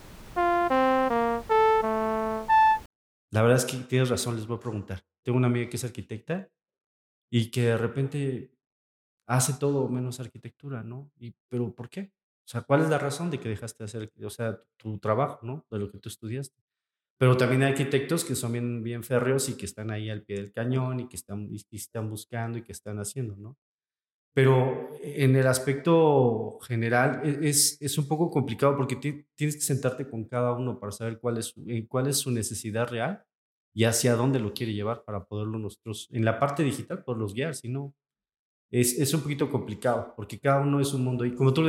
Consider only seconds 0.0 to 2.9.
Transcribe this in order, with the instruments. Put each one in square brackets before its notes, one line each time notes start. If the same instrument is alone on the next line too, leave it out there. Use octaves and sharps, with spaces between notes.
[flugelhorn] F4
C4
A#3
A4
A3
A5